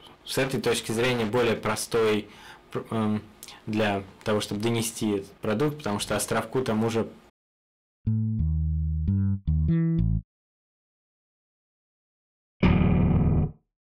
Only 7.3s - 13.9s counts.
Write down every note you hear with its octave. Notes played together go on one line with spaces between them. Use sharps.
A2
D#2
G2
D#2
E3
A1
D1 E2 G#2 F#3